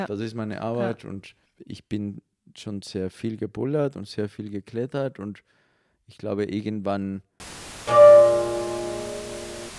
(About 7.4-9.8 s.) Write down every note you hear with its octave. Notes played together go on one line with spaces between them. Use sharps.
A#2 G#3 F4 D5